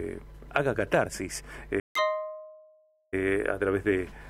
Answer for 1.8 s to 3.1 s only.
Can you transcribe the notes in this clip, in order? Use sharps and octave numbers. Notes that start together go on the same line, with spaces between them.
D#5 C6 D#6 C7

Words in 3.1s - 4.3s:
a través de,